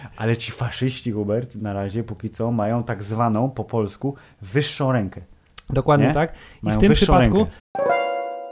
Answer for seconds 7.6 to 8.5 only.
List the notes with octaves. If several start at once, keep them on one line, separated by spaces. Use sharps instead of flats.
B4 C#5 D5 F5 G5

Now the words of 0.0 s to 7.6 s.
ale ci faszyści, Hubert, na razie póki co mają tak zwaną po polsku wyższą rękę. Dokładnie Nie? tak. I Mają w tym, przypadku, rękę.